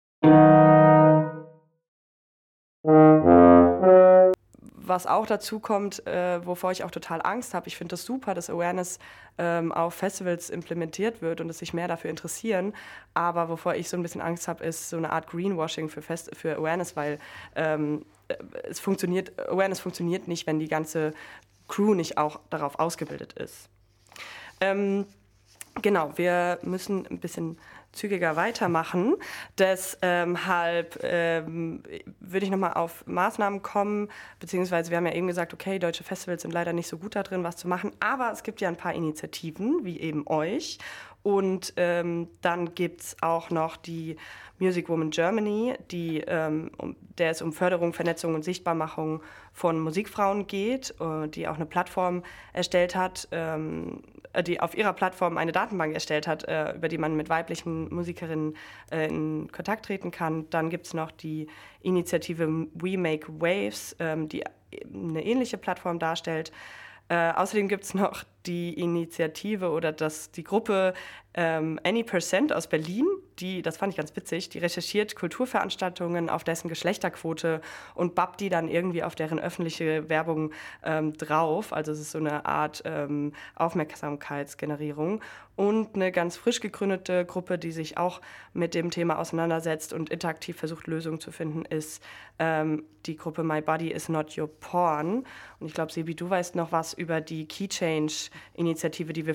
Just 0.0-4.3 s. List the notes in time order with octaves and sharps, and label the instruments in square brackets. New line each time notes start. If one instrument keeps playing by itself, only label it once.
[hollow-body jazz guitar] D#3 [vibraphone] F#3 F#5 [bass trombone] D#4 [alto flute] B4
[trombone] D#3
F2
F#3